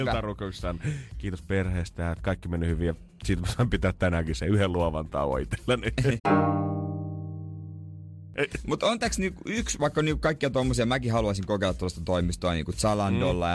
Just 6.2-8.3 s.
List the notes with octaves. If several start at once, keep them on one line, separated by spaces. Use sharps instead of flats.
G2 D#3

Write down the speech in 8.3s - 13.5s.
Mutta on täks niinku yksi, vaikka niinku kaikkia tommosia, mäkin haluaisin kokeilla tuosta toimistoa niinku Zalandolla mm.